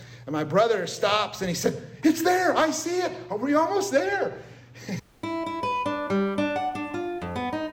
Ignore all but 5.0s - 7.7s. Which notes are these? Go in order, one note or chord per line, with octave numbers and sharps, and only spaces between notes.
E4
E4
B4
D4
G3
D4
F#5
D4
F4
F2
B3
D#4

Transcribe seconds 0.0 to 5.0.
And my brother stops and he said, It's there, I see it. Are we almost there?